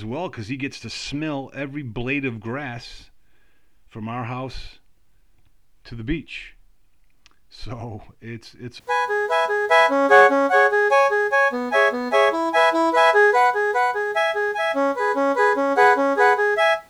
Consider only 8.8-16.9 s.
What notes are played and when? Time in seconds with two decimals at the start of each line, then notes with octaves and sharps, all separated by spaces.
8.88 B4 G#5
9.09 G#4
9.29 B4 E5 G#5
9.49 G#4
9.70 B4 E5 G#5
9.90 C#4
10.10 G#4 C#5 F#5
10.30 C#4
10.50 G#4 C#5 F#5
10.71 G#4
10.91 C#5 G#5
11.11 G#4
11.32 C#5 G#5
11.52 B3
11.71 G#4 C#5 E5 G#5
11.92 B3
12.12 G#4 C#5 E5 G#5
12.32 E4
12.53 B4 E5 G#5
12.73 E4
12.93 B4 E5 G#5
13.14 G#4
13.33 B4 F#5
13.55 G#4
13.74 B4 F#5
13.95 G#4
14.15 E5 G#5
14.35 G#4
14.55 E5 G#5
14.75 C#4
14.96 G#4 B4
15.16 C#4
15.36 G#4 B4
15.56 C#4
15.77 G#4 B4 F#5
15.97 C#4
16.17 G#4 B4 F#5
16.38 G#4
16.57 E5 G#5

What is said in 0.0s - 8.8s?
well because he gets to smell every blade of grass from our house to the beach. So it's it's